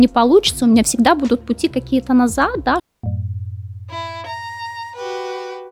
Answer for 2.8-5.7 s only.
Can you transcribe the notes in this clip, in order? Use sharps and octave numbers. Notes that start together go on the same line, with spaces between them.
F#2 A2
E4
A#5
F#4 G4 B4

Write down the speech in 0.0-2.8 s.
не получится, у меня всегда будут пути какие-то назад, да,